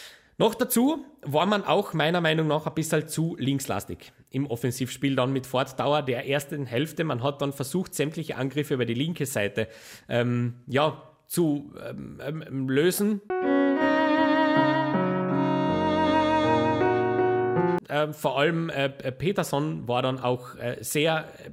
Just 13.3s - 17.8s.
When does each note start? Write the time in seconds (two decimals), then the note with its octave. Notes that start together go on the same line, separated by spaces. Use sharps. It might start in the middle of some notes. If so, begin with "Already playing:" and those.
Already playing: F#4
13.44 B3 C#4
13.81 C#4 D#4
14.18 C#4
14.56 C#3
14.94 F#3
15.31 C#3 D#4
15.69 F#1
16.06 C#4
16.43 A#2
16.81 F#4
17.18 F#4
17.56 F3